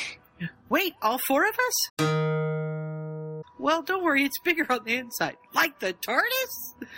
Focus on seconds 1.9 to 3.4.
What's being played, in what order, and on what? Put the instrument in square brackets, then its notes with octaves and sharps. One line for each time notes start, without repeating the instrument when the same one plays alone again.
[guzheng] D#3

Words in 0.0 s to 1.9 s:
Wait, all four of us?